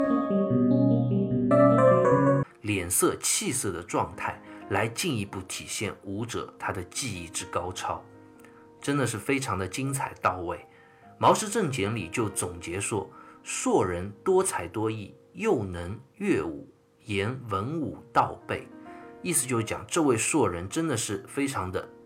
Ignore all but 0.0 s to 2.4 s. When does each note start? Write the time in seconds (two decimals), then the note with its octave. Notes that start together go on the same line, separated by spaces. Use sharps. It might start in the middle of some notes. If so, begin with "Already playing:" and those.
Already playing: C#4 C#5 D#5
0.10 A#3
0.30 G3
0.50 B2
0.71 C#4
0.91 A#3
1.11 G3
1.31 B2
1.51 C#4 D5 E5
1.72 A#3
1.78 C5 D5
1.91 F#3
2.05 B4 C#5
2.11 C#3
2.27 C#5